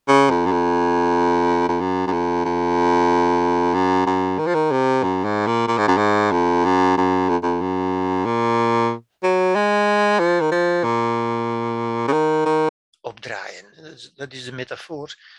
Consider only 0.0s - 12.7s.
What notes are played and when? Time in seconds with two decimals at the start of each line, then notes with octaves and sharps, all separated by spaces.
0.08 C#3
0.30 F2
0.46 F#2
0.52 F2
1.69 F2
1.80 F#2
2.07 F#2
2.12 F2
2.45 F2
3.74 F#2
4.07 F#2
4.38 D#3
4.47 F3
4.55 D#3
4.72 C3
5.03 F#2
5.25 G#2
5.47 A#2
5.68 A#2
5.78 G#2
5.88 F#2
5.97 G#2
6.32 F2
6.65 F#2
6.97 F#2
7.29 F2
7.43 F2
7.61 F#2
8.25 A#2
9.23 F#3
9.55 G#3
10.19 F3
10.41 D#3
10.52 F3
10.84 A#2
12.08 C#3
12.13 D#3
12.46 D#3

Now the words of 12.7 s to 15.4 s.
op draaien. Dat is de metafoor